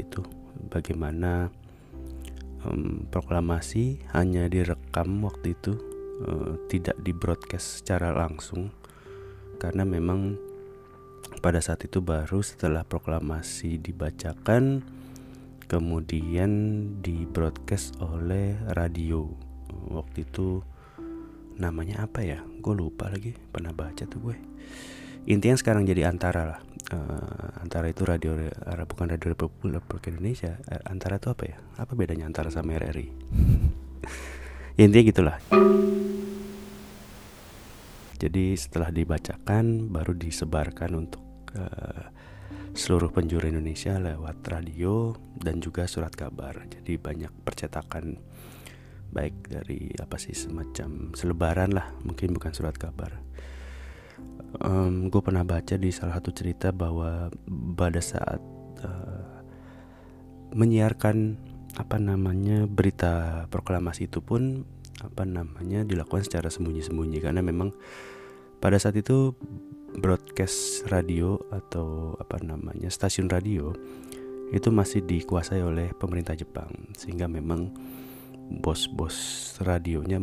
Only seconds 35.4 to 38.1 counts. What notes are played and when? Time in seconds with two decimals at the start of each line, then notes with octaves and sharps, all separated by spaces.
35.51 G#3 F#4 G4